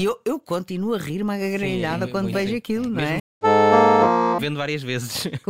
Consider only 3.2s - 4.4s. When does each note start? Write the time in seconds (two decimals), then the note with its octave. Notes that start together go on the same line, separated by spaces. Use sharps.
3.44 G#2 A4
3.71 A#3
4.00 F3